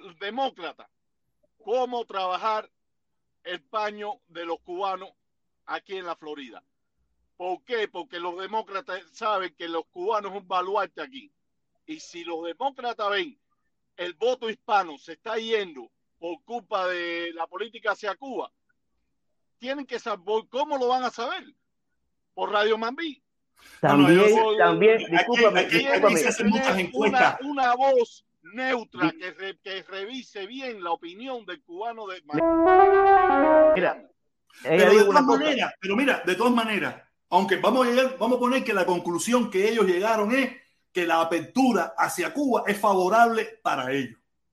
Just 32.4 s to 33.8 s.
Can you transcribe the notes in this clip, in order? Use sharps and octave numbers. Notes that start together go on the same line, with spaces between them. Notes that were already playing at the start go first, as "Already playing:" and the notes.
Already playing: E4
F#4
G4
G4
G4
F#4
C#4
D#4